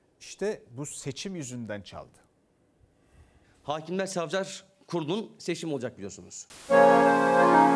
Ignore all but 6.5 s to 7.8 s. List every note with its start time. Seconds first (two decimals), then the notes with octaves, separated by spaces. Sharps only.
6.70 C#3 F3 A#3 C#4 C#5
7.05 C5
7.39 F4
7.52 D#4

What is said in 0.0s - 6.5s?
İşte bu seçim yüzünden çaldı. Hakimler Savcılar Kurulu'nun seçimi olacak biliyorsunuz.